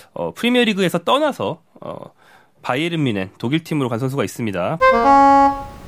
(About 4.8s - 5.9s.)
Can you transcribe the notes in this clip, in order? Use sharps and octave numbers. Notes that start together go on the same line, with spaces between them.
C5
A#3
C#4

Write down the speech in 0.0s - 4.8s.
어, 프리미어리그에서 떠나서 어, 바이에른 뮌헨 독일 팀으로 간 선수가 있습니다.